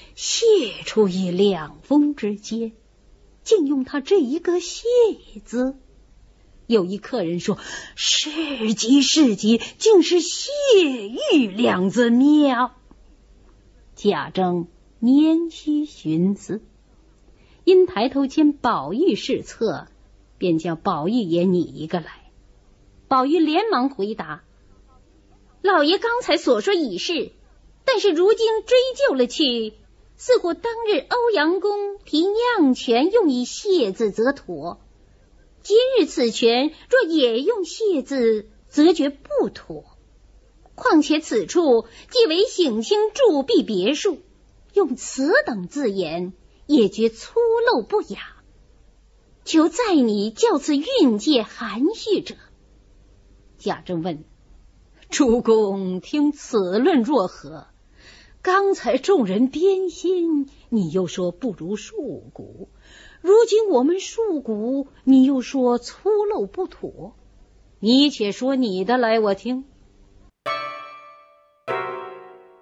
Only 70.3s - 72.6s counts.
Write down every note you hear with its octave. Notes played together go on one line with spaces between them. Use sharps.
D5 E5 C#6
F#4 G4 A#4 C5 E5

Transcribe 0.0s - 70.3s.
谢出于两峰之间，竟用他这一个“谢”字。有一客人说：“是极是极，竟是谢玉两字妙。”贾政拈须寻思，因抬头见宝玉侍侧，便叫宝玉也拟一个来。宝玉连忙回答：“老爷刚才所说已是，但是如今追究了去，似乎当日欧阳公提酿泉用以谢字则妥。”今日此泉若也用谢字，则觉不妥。况且此处既为省亲驻壁别墅，用此等字眼，也觉粗陋不雅。求在你教此韵界含蓄者。贾政问：“主公听此论若何？刚才众人编心，你又说不如数骨。”如今我们树骨，你又说粗陋不妥，你且说你的来，我听。